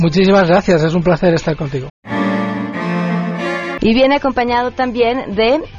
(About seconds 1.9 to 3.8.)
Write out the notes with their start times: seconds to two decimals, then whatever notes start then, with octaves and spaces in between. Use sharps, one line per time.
2.07 A#2 G3 A3 A#3 C#4 D4
2.72 F3 A3 A#3
3.37 C#4 F4 D5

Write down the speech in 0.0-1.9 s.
Muchísimas gracias, es un placer estar contigo.